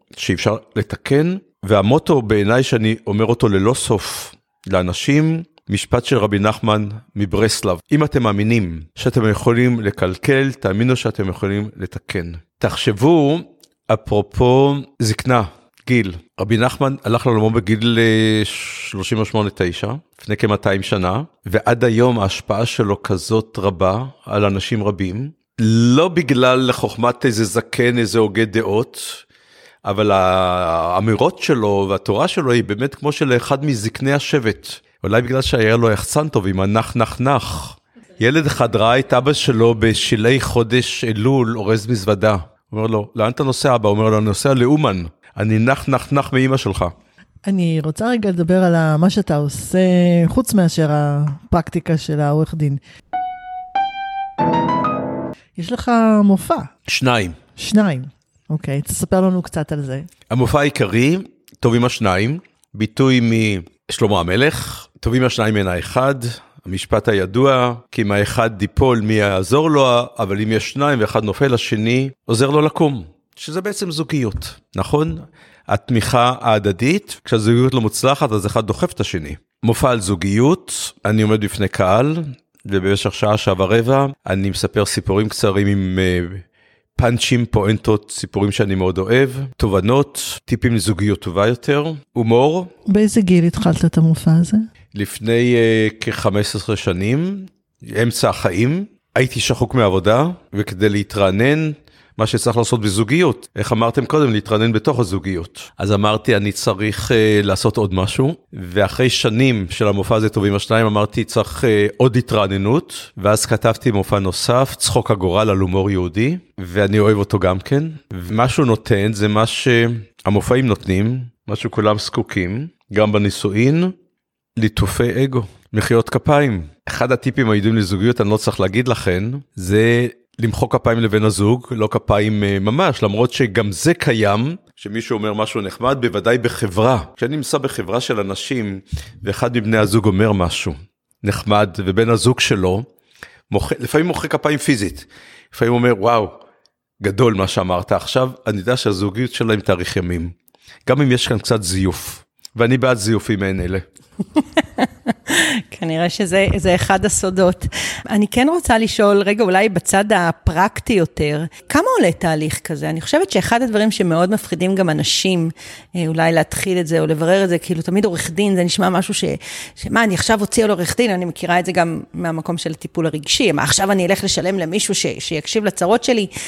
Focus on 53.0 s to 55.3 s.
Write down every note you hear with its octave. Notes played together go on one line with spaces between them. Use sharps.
F#5
G5
G1 F2 C3 E3 G#3 A5
A#5
B5
D#6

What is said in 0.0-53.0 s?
שאי אפשר לתקן, והמוטו בעיניי שאני אומר אותו ללא סוף לאנשים, משפט של רבי נחמן מברסלב, אם אתם מאמינים שאתם יכולים לקלקל, תאמינו שאתם יכולים לתקן. תחשבו, אפרופו זקנה, גיל, רבי נחמן הלך לעולמו בגיל 38-9, אה, לפני כ-200 שנה, ועד היום ההשפעה שלו כזאת רבה על אנשים רבים, לא בגלל חוכמת איזה זקן, איזה הוגה דעות, אבל האמירות שלו והתורה שלו היא באמת כמו של אחד מזקני השבט. אולי בגלל שהיה לו יחצן טוב עם הנח נח נח. ילד אחד ראה את אבא שלו בשלהי חודש אלול אורז מזוודה. אומר לו, לאן אתה נוסע אבא? הוא אומר לו, אני נוסע לאומן, אני נח נח נח מאימא שלך. אני רוצה רגע לדבר על מה שאתה עושה, חוץ מאשר הפרקטיקה של העורך דין.